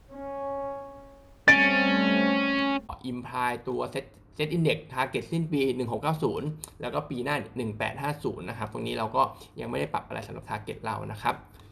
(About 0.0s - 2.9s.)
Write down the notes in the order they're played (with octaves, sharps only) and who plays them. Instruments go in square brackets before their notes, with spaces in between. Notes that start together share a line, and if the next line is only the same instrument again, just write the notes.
[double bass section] C#4
[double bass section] G3 A3 C4 [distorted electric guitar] C#4 [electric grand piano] A6 D7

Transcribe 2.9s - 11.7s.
imply ตัว SET SET index target สิ้นปี 1690 แล้วก็ปีหน้า 1850 นะครับ ตรงนี้เราก็ ยังไม่ได้ปรับอะไรสำหรับ target เรานะครับ